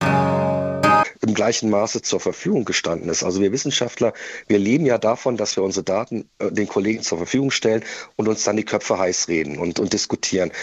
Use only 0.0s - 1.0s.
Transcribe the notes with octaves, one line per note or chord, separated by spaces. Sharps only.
F#2 C#3 G#3
G#3 D#4 G#4 D#5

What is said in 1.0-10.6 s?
im gleichen Maße zur Verfügung gestanden ist. Also wir Wissenschaftler, wir leben ja davon, dass wir unsere Daten äh, den Kollegen zur Verfügung stellen und uns dann die Köpfe heiß reden und, und diskutieren.